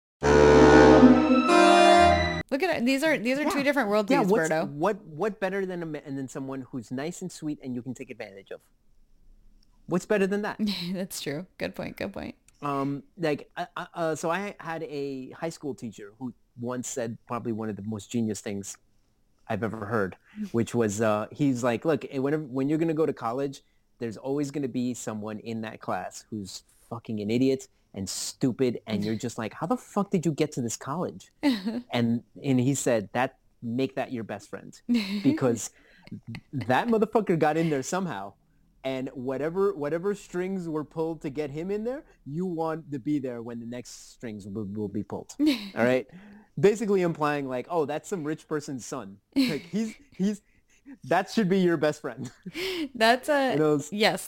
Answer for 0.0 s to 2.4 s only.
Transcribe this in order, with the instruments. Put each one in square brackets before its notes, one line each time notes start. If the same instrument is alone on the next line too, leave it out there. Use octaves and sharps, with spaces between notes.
[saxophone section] D2 [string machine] B3 C4 D#4
[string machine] E6
[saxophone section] G3 F4 [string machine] D#4 D#5 G5
[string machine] E2 B6